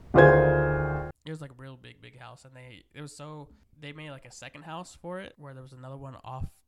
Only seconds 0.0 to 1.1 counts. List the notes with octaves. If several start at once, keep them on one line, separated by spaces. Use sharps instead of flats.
D2 D#3 F4 G#4 C5 G#6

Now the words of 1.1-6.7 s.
It was like a real big, big house, and they it was so they made like a second house for it where there was another one off